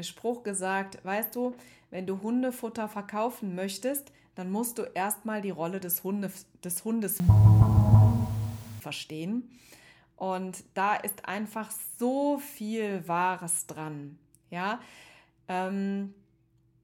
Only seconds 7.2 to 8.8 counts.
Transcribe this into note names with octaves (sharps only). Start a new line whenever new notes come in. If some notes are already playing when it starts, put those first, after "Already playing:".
Already playing: F3
G#2
G#2
G#2
G#2 G#3
A#3
G#2
A#3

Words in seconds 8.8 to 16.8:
verstehen. Und da ist einfach so viel Wahres dran. Ja, ähm,